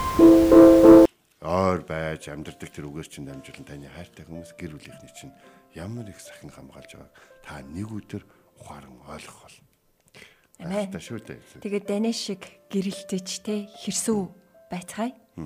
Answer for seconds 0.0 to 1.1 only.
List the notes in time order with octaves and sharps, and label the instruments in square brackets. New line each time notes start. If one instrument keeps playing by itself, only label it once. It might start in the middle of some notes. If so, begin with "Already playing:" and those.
Already playing: [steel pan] C6
E4 A4 C5
E4 A4 C5
E4 A4 C5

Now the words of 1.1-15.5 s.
ойр байж амьдрдаг тэр үгээр чинь дамжуулан таны хайртай хүмүүс гэр бүлийнхний чинь ямар их сахин хамгаалж байгааг та нэг өдөр ухаан ойлгох бол. Амен. Тэгээд даниш шиг гэрэлтэж те хэрсүү байцгаая.